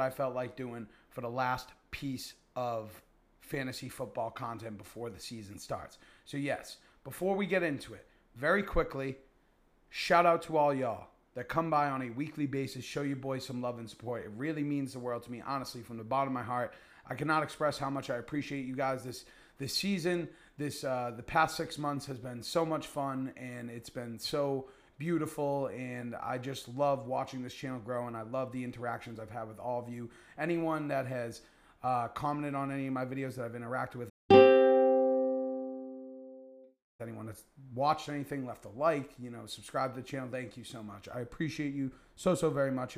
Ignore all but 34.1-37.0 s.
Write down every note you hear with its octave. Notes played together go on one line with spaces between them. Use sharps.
C4 G4